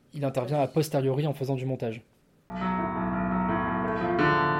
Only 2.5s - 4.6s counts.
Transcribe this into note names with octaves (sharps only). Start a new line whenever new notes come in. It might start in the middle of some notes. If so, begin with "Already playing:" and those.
Already playing: B1
F#3
A2
B1
B1
F#3
A2
B1
A3
F3
D3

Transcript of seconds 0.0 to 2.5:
il intervient a posteriori en faisant du montage.